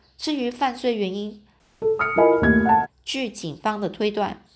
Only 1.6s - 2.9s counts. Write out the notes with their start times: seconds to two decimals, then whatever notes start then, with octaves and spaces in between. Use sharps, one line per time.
1.82 A4
1.99 D#6 F6 C#7
2.16 E4 F4 A#4 D#5 G#5 B5
2.41 D#2 A3 G#6
2.66 F#5 A5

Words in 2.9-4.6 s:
据警方的推断。